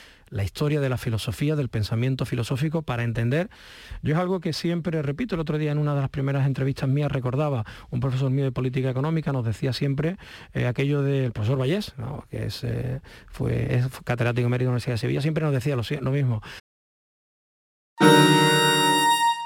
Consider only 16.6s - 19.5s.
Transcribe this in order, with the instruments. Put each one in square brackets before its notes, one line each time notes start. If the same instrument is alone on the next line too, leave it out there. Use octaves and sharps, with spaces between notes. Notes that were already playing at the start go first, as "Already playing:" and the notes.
[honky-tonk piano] D3 D#3 F#3 [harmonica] A#5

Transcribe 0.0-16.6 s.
la historia de la filosofía, del pensamiento filosófico, para entender. Yo es algo que siempre repito, el otro día en una de las primeras entrevistas mías recordaba, un profesor mío de política económica nos decía siempre eh, aquello del profesor Vallés, que es, eh, fue, catedrático de la Universidad de Sevilla, siempre nos decía lo mismo,